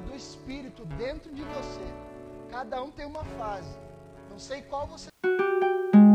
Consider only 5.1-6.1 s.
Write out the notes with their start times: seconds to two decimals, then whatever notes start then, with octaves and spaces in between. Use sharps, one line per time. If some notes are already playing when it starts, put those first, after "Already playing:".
5.23 F#4
5.39 G4
5.61 G5
5.93 G#3